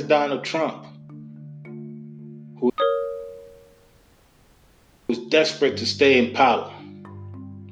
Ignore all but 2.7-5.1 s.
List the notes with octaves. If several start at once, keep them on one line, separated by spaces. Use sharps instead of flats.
A#4 C#5 D#6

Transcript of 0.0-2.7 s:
donald trump who